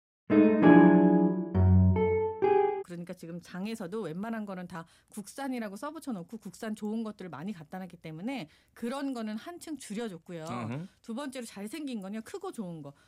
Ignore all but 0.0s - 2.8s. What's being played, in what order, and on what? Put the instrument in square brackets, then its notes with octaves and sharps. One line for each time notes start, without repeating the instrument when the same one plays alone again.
[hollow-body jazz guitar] G#3 A3 D#4
F3 F#3 D4 E4 G#4
F#2
A4
G4 G#4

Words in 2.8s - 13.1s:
그러니까 지금 장에서도 웬만한 거는 다 국산이라고 써붙여 놓고 국산 좋은 것들을 많이 갖다 놨기 때문에 그런 거는 한층 줄여줬고요. 어허. 두 번째로 잘생긴 건요. 크고 좋은 거.